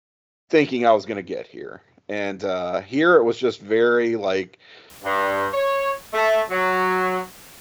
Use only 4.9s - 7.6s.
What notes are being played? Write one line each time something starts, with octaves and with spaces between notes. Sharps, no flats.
G2
C#5
A3
F#3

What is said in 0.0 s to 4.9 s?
thinking I was going to get here and uh here it was just very like